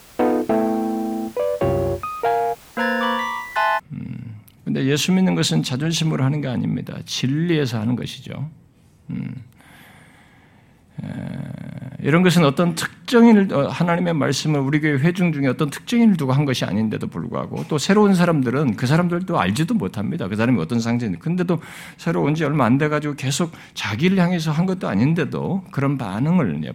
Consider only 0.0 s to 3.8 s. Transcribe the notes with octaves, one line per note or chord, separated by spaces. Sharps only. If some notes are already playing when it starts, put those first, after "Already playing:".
B3 D#4 F4 A4
A3 B3 E4 G5
B4 D5
C2 F#2 F4 G4 C#5
D#6
A#4 F5 G#5
A#3 B4 C5 A#5 G#6 A6
A#5 B5 C#6 D6
B6
E5 G#5 A5 C6 F#6 A6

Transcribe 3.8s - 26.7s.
음. 근데 예수 믿는 것은 자존심으로 하는 게 아닙니다. 진리에서 하는 것이죠. 음. 이런 것은 어떤 특정인을 어, 하나님의 말씀을 우리 교회 회중 중에 어떤 특정인을 두고 한 것이 아닌데도 불구하고 또 새로운 사람들은 그 사람들도 알지도 못합니다. 그 사람이 어떤 상징인지. 근데도 새로 온 지 얼마 안 돼 가지고 계속 자기를 향해서 한 것도 아닌데도 그런 반응을